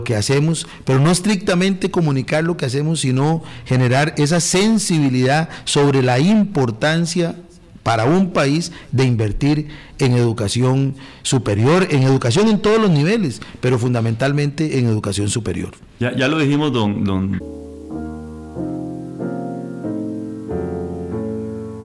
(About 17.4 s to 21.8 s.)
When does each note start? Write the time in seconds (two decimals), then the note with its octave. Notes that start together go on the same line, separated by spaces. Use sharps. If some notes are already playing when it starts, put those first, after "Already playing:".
Already playing: D#2 D#3 A3 C#4
17.90 D#2 D#3 A#3
18.55 C3 F3 C4 D#4
19.19 C3 F3 A#3 C#4
19.83 A2 A3 C4 D#4
20.48 F2 C#3 F#3 A3
21.11 A2 A3 C#4